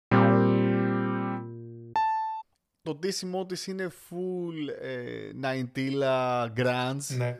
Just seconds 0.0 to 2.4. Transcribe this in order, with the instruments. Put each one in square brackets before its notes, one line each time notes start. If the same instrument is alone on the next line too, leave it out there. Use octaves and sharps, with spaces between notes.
[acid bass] A#2 [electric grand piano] G3 C4 G4
[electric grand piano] A5